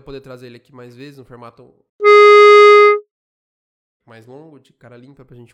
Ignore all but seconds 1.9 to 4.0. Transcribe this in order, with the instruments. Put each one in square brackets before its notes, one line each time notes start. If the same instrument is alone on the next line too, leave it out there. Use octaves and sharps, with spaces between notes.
[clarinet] G#4